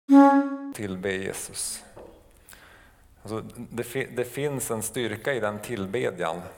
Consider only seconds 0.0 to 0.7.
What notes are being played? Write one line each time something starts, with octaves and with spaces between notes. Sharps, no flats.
C#4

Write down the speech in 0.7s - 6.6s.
tillbe Jesus. Alltså det, det, finns en styrka i den tillbedjan,